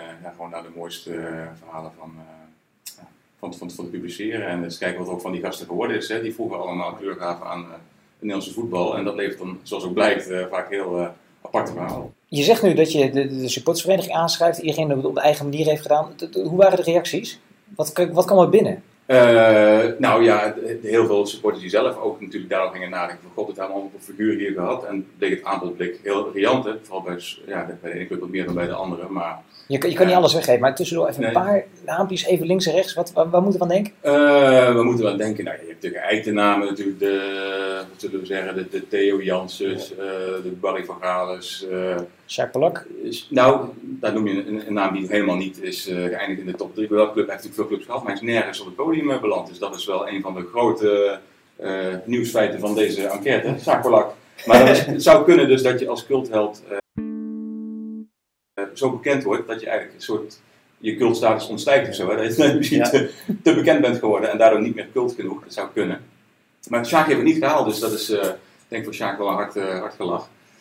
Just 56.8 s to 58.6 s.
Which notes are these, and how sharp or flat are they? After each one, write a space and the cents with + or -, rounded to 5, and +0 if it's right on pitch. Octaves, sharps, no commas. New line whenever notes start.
A3 +0 D4 +15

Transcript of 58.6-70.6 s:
zo bekend wordt dat je eigenlijk een soort je cultstatus ontstijgt of zo. Hè? Dat je misschien te, te, bekend bent geworden en daardoor niet meer cult genoeg. Dat zou kunnen. Maar Sjaak heeft het niet gehaald, dus dat is uh, denk voor Sjaak wel een hard, uh, hard gelach.